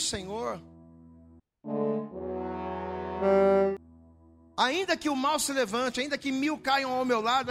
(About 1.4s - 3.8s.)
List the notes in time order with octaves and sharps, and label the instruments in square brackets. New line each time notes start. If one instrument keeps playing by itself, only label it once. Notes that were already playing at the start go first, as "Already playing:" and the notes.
[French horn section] D3 G#3 A3
E2 F#3
[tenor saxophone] G3